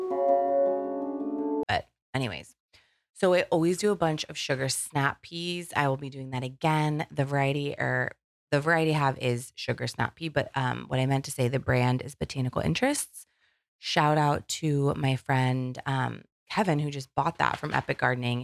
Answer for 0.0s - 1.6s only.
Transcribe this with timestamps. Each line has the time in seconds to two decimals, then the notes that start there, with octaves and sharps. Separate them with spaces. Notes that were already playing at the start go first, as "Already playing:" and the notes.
Already playing: F#4
0.10 C#3
0.28 C#3
0.48 F#4
0.66 G#3
0.84 D4
1.02 D4
1.20 A3
1.38 D3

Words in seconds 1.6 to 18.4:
But, anyways, so I always do a bunch of sugar snap peas. I will be doing that again. The variety or the variety I have is sugar snap pea, but um, what I meant to say, the brand is Botanical Interests. Shout out to my friend um, Kevin, who just bought that from Epic Gardening.